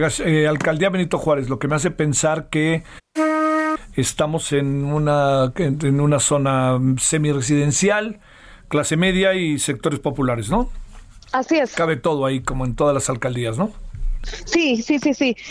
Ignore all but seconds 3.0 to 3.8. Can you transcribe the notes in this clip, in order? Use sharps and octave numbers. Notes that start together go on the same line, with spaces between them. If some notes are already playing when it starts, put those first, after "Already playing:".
D#4